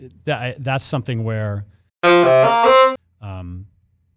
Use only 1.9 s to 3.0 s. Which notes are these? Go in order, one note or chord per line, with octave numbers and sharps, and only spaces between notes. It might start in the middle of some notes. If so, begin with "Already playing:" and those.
F3
C3
A#3
C4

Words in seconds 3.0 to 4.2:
um,